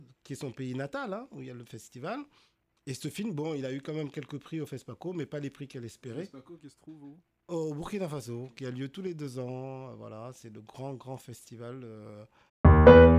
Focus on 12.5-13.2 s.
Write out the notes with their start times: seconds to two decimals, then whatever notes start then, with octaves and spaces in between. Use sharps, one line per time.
12.65 D#2
12.86 E2 B4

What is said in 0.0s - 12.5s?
qui est son pays natal, hein, où il y a le festival. Et ce film, bon, il a eu quand même quelques prix au FESPACO, mais pas les prix qu'elle espérait. C'est pas quoi qui se trouve où? Au Burkina Faso, qui a lieu tous les deux ans. Voilà, c'est le grand, grand festival euh,